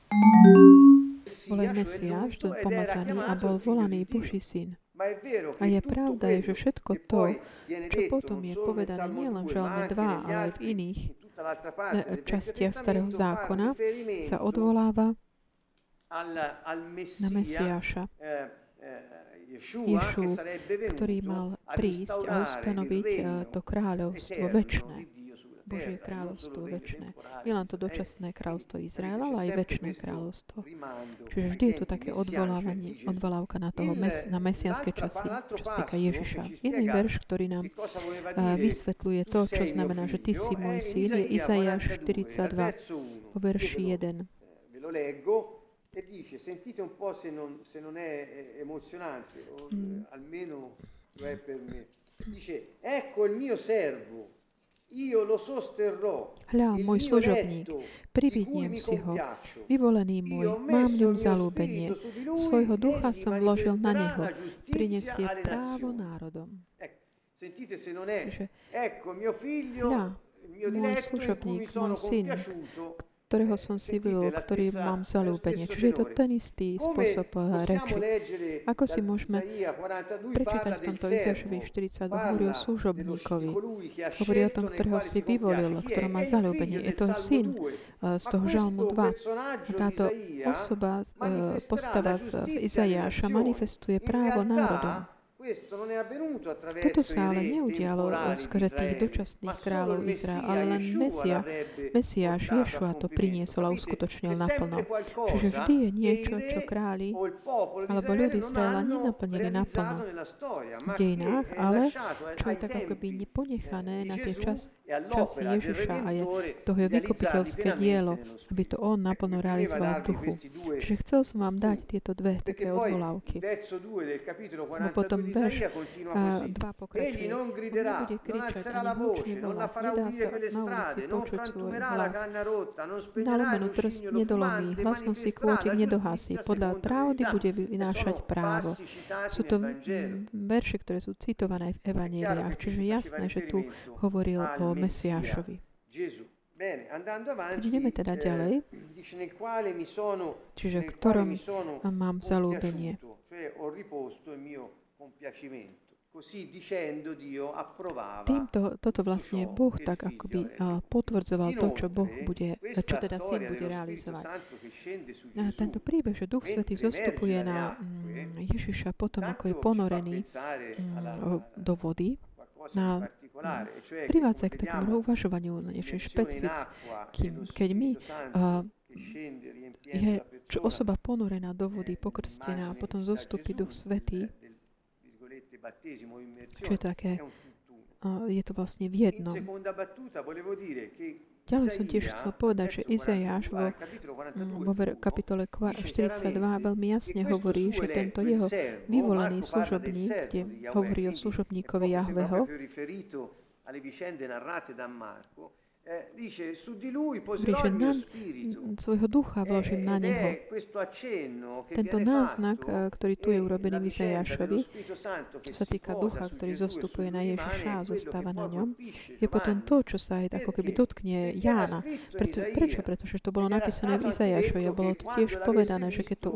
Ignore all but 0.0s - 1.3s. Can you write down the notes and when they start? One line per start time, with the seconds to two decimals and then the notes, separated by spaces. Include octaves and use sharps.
0.11 G#3
0.22 A3
0.33 F#3
0.44 G4
0.55 C#4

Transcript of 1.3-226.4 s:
bol aj Mesiáš, ten pomazaný a bol volaný Boží syn. A je pravda, že všetko to, čo potom je povedané nielen v Žalme 2, ale aj v iných eh, častiach Starého zákona, sa odvoláva na Mesiáša, eh, eh, Ješu, ktorý mal prísť a ustanoviť to kráľovstvo väčšie. Božie kráľovstvo väčšie. Nie len to dočasné kráľovstvo Izraela, ale aj väčšie kráľovstvo. Čiže vždy je tu také odvolávanie, odvolávka na, toho, na mesianské časy, čo sa týka Ježiša. Iný verš, ktorý nám vysvetľuje to, čo znamená, že ty si môj syn, je Izaiáš 42, po verši 1. E dice, sentite un po' se non, se non è emozionante, o mm. almeno lo è per me. Dice, ecco il mio servo, Hľa, môj služobník, prividnem si ho, vyvolený môj, mám v ňom zalúbenie. Svojho ducha som vložil na neho, prinesie právo národom. Že, hľa, môj služobník, môj syn, ktorého som si byl, ktorý mám zalúbenie. Čiže je to ten istý spôsob reči. Ako si môžeme prečítať v tomto Izašovi 42 hovorí o služobníkovi. Hovorí o tom, ktorého si vyvolil, ktorý má zalúbenie. Je to syn z toho žalmu 2. A táto osoba, postava z Izajáša manifestuje právo národom. Toto sa ale neudialo skrze tých dočasných kráľov Izraela, ale len Mesia, Mesiáš Ješua to priniesol a uskutočnil naplno. Čiže vždy je niečo, čo králi alebo ľudí Izraela nenaplnili naplno v dejinách, ale čo je tak ako keby neponechané na tie čas, časy Ježiša a je toho je vykupiteľské dielo, aby to on naplno realizoval v duchu. Čiže chcel som vám dať tieto dve také odvolávky. No potom verš 2 pokračuje. On nebude kričať ani hlučne volať, nedá sa na ulici počuť svoj hlas. Na lumenu prst nedolomí, hlasom si kôtik nedohasí. Podľa pravdy bude vynášať právo. Sú to verše, ktoré sú citované v Evangeliách, čiže jasné, že tu hovoril o Mesiášovi. Ideme teda ďalej, čiže v ktorom mám zalúbenie Týmto toto vlastne Boh tak akoby potvrdzoval to, čo Boh bude, čo teda Syn bude realizovať. A tento príbeh, že Duch Svetý zostupuje na mm, Ježiša potom, ako je ponorený mm, do vody, na, mm, privádza k takému uvažovaniu na niečo špecifickým. Keď my uh, je čo osoba ponorená do vody, pokrstená a potom zostupí Duch Svetý, čo je také, je to vlastne v jednom. Ďalej som tiež chcel povedať, že Izajáš vo, vo kapitole 42 veľmi jasne hovorí, že tento jeho vyvolený služobník, kde hovorí o služobníkovi Jahveho, eh, dice su di lui Píše, poserò il mio na, spirito. svojho ducha vložím na neho. Tento náznak, eh, ktorý tu je e urobený Santo che čo sa týka ducha, ktorý e zostupuje na Ježiša a zostáva na ňom, je potom to, čo sa aj ako keby dotkne Jána. Preto, prečo? Pretože to bolo napísané v Izajašovi a bolo to tiež povedané, že keď to visto,